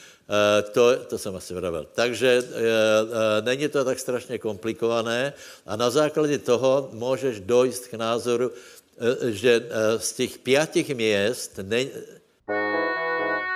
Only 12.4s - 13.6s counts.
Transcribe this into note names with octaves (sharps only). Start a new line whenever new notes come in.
G#2 F#4
E3
E3
G#2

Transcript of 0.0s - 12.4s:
Eh, to, to jsem asi vravil. Takže není to tak strašně komplikované a na základě toho můžeš dojít k názoru, že z těch pětich měst ne,